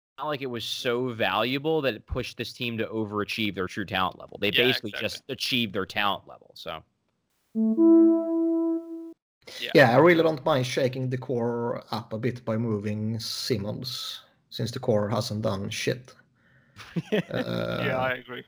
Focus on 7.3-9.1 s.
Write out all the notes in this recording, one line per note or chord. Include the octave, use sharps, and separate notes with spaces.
A3
E4